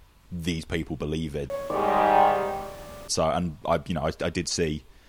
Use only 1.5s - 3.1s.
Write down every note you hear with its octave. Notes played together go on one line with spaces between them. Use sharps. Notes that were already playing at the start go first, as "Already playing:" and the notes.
Already playing: C#5
G#2 D#3 G3 D5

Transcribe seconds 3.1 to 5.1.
So, and I, you know, I, I did see